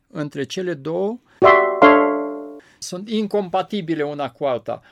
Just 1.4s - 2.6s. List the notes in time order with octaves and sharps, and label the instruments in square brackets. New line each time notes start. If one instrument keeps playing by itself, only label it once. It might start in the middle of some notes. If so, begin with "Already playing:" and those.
[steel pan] F#4 G4 D5 E5 C6
D4 A4 C#5 E5 F5 C6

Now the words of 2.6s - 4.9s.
sunt incompatibile una cu alta.